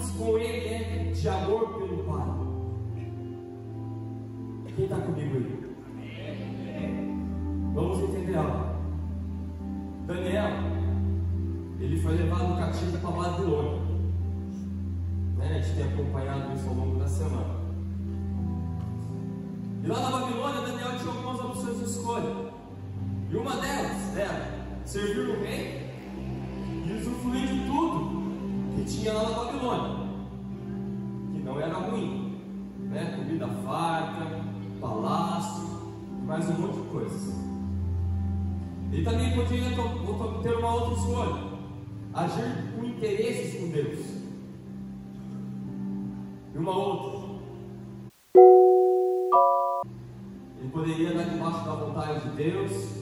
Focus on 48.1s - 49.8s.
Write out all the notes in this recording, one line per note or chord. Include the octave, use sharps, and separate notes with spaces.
F#4 B4 F#5
C#5 F5 B5 D6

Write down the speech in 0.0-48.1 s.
com Ele é de amor pelo Pai. Quem está comigo aí? Vamos entender algo. Daniel, ele foi levado cativo para Babilônia. Né? A gente tem acompanhado isso ao longo da semana. E lá na Babilônia, Daniel tinha algumas opções de escolha. E uma delas era servir o rei e usufruir de tudo que tinha lá na Babilônia. Não era ruim. Né? Comida farta, palácio, mais um monte de coisas. Ele também podia ter uma outra escolha, agir com interesses com Deus. E uma outra,